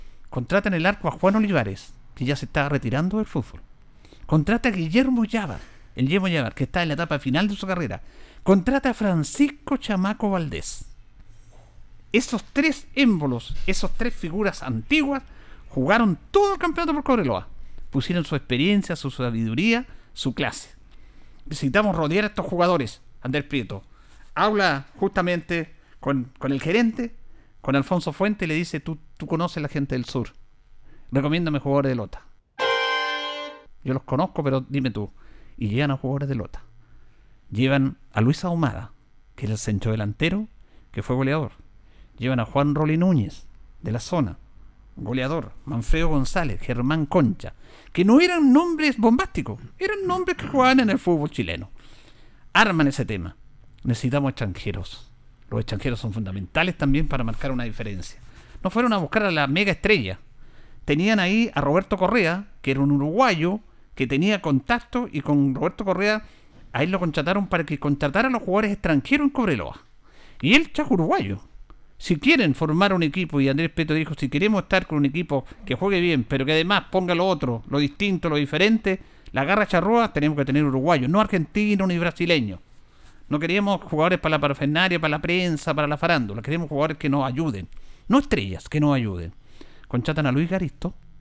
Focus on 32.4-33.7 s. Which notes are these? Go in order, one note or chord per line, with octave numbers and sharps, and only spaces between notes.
D4 G#4 A#4 C5 G5 C6